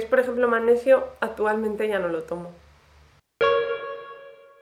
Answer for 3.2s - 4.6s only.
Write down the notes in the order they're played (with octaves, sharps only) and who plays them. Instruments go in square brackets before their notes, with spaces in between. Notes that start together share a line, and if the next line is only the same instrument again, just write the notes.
[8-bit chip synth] A#4 C#5 C#6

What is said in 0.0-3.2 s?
por ejemplo, magnesio, actualmente ya no lo tomo.